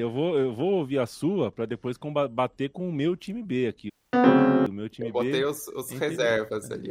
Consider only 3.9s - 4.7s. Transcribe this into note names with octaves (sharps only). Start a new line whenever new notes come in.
B3
D2 C#3 F#3 C4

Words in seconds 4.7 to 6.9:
O meu time eu B. Eu botei os, os reservas ali.